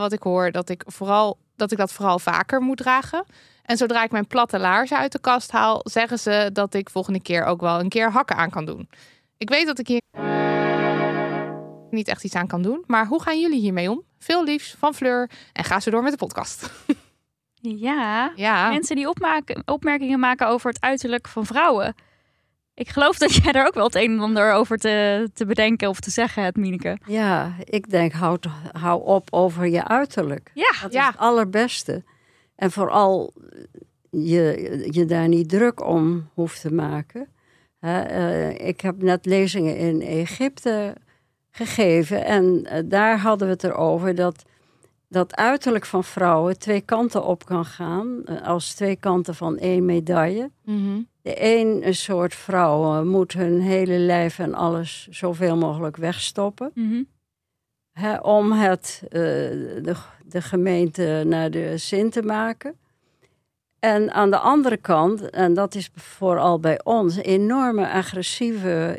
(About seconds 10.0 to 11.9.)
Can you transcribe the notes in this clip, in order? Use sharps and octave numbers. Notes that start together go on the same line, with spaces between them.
D#3 G#3 C#4 F4